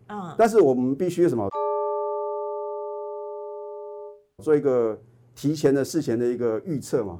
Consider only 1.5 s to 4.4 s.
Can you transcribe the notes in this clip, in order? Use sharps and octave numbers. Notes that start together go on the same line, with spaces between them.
G#4 D5 A5 D6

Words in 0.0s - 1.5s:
嗯。但是我们必须什么？